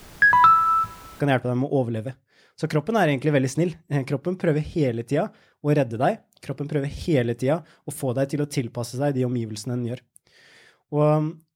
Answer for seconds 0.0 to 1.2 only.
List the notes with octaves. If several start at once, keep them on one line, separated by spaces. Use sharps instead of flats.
G#6
B5
E6